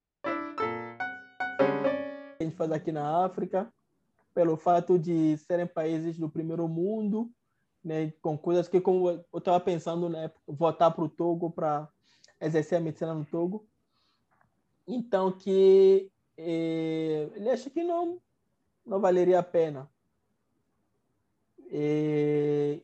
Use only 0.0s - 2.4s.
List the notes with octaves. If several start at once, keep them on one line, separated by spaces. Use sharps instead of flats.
D4 E4 D5
A#2 A4 E6
F#5
F#5
D3 G3 G#3 C#4
C#4 D5